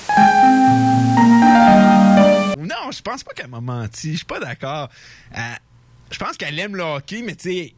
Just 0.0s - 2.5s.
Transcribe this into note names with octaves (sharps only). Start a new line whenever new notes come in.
G#5
G#3 G5
C4
A#2
A#2
A#3 A#5
D4 G5
F5
G3 D#5
G3
G#3 D5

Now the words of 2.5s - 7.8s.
Non, je pense pas qu'elle m'a menti. Je suis pas d'accord. Euh, je pense qu'elle aime le hockey, mais tu sais.